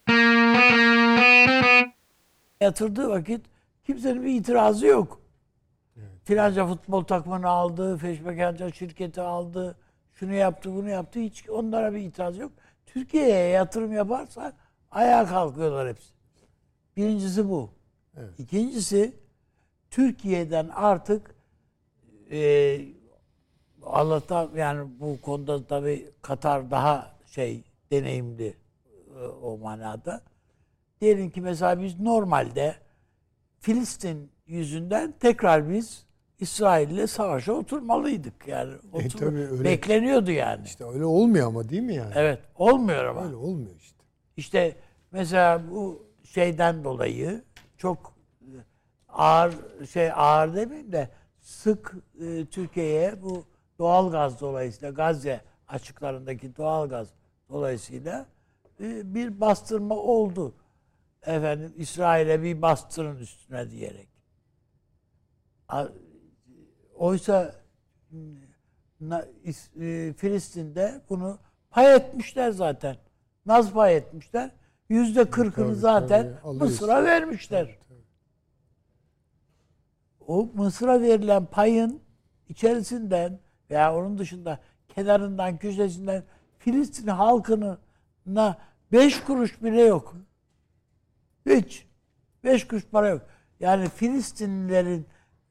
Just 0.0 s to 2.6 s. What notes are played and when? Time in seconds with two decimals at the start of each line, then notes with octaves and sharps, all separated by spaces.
0.09 A#3
0.54 B3
0.70 A#3
1.16 B3
1.47 C4
1.62 B3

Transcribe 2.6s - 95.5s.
yatırdığı vakit kimsenin bir itirazı yok. Filanca futbol takımını aldı, feşmekanca şirketi aldı, şunu yaptı, bunu yaptı. Hiç onlara bir itiraz yok. Türkiye'ye yatırım yaparsa ayağa kalkıyorlar hepsi. Birincisi bu. İkincisi Türkiye'den artık e, Allah'tan yani bu konuda tabii Katar daha şey deneyimli e, o manada. Diyelim ki mesela biz normalde Filistin yüzünden tekrar biz İsrail'le savaşa oturmalıydık yani. Otur- tabii öyle. Bekleniyordu yani. İşte öyle olmuyor ama değil mi yani? Evet, olmuyor ama. Öyle olmuyor işte. İşte mesela bu şeyden dolayı çok e, ağır şey ağır demeyeyim de sık e, Türkiye'ye bu doğal gaz dolayısıyla Gazze açıklarındaki doğal gaz dolayısıyla e, bir bastırma oldu. Efendim İsrail'e bir bastırın üstüne diyerek. A- Oysa na- İs- e, Filistin'de bunu pay etmişler zaten. Naz pay etmişler. Yüzde kırkını zaten tabii. Mısır'a vermişler. O Mısır'a verilen payın içerisinden veya onun dışında kenarından köşesinden Filistin halkına Beş kuruş bile yok. Hiç. Beş kuruş para yok. Yani Filistinlilerin